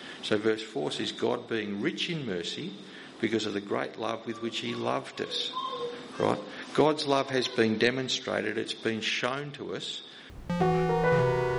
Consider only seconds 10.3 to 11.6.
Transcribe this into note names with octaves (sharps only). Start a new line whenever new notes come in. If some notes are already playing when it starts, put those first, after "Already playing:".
F3
E3 F#4
A#4
B4
C#3
C3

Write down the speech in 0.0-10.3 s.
So, verse 4 says, God, being rich in mercy, because of the great love with which he loved us. Right? God's love has been demonstrated, it's been shown to us